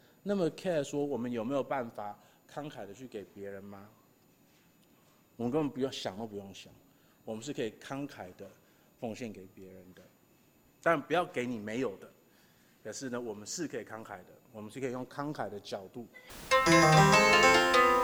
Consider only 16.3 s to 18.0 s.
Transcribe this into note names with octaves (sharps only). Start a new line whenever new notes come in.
C4
E3
C4
D#3
C4
G3
G#3 A4
F4
C4
F4
B3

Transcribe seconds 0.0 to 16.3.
那么 care 说我们有没有办法 慷慨的去给别人吗？我们根本不用想都不用想，我们是可以慷慨的奉献给别人的，但不要给你没有的。可是呢，我们是可以慷慨的。我们是可以用慷慨的角度